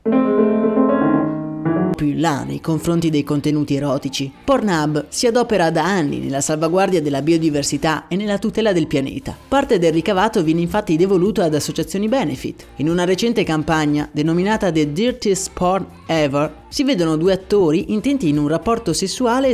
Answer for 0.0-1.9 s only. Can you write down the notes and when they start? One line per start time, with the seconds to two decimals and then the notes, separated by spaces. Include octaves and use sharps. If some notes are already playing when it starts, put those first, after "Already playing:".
0.05 A3
0.12 C4
0.25 G#3
0.38 A3
0.50 G#3
0.63 A3
0.76 C4
0.89 C#4
1.01 D#3
1.14 D#3
1.65 E3
1.76 F#3